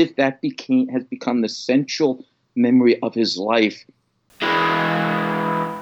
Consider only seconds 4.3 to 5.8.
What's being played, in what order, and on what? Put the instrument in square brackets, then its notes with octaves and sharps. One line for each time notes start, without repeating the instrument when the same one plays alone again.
[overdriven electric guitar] E3 G#3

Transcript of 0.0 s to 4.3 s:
if that became has become the central memory of his life